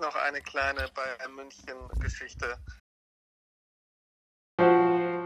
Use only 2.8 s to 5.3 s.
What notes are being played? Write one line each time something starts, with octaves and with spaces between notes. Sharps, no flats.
F3 F#4 C5 F#5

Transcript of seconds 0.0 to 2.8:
noch eine kleine Bayern München-Geschichte